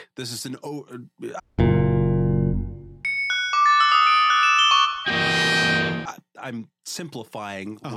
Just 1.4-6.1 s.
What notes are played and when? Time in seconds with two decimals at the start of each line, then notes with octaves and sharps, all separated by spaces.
1.59 F#1 A#2
3.05 C#7
3.30 F#6
3.53 D6
3.66 A6
3.80 E6
3.92 D#6
4.07 D7
4.30 F#6
4.43 E7
4.59 G7
4.71 C#6
5.08 E3 A#3 F#4 D#5 G5